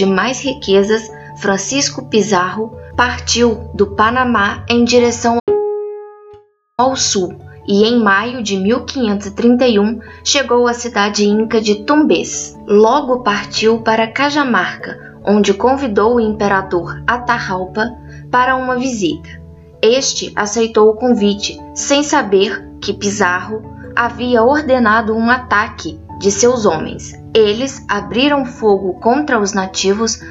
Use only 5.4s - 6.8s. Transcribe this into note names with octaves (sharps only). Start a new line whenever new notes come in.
G#4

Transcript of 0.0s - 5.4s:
mais riquezas, Francisco Pizarro partiu do Panamá em direção